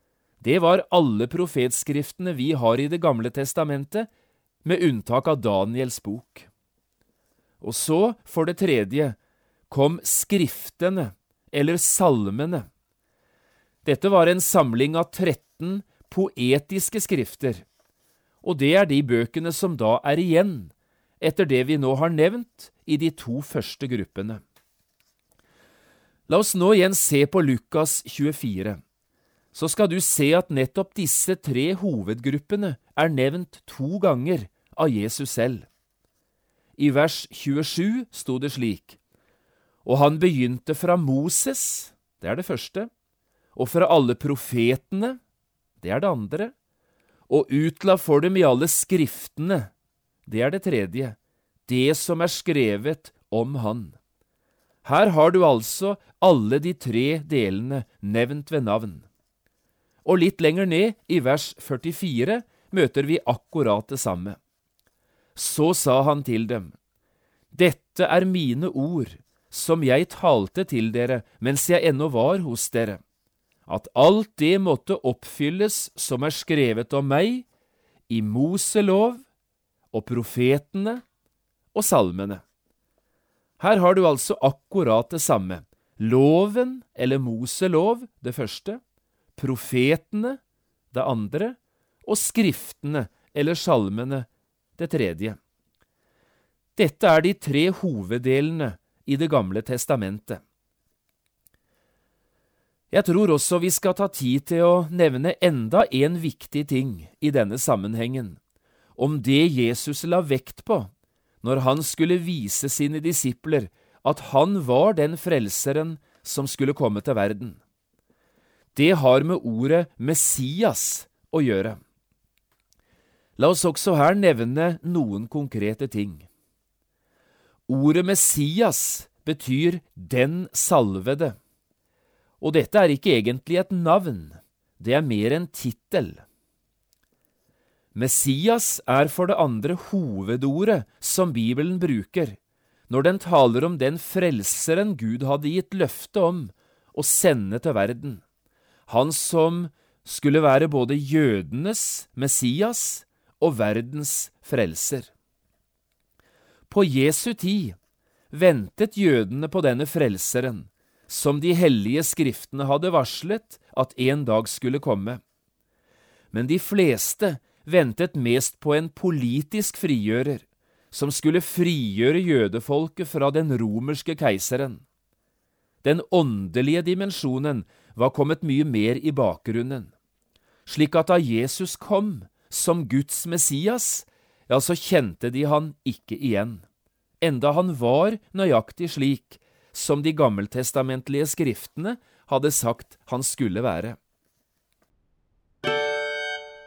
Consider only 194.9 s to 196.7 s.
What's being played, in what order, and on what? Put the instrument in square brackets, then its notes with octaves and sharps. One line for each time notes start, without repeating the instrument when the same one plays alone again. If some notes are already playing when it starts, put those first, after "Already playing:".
[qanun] A4 D5 [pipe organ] F#5 G6